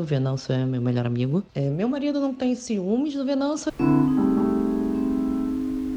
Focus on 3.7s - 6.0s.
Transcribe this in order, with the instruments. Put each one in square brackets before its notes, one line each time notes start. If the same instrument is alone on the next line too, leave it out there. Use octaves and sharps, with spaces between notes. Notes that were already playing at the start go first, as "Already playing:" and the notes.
[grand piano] D3 E3 [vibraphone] C4
[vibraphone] D#4 G#4
[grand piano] G3 A3
[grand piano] G3 A3 [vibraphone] C4
[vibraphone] D#4 G#4
C4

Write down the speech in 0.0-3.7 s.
Venâncio é meu melhor amigo. É, meu marido não tem ciúmes do Venâncio.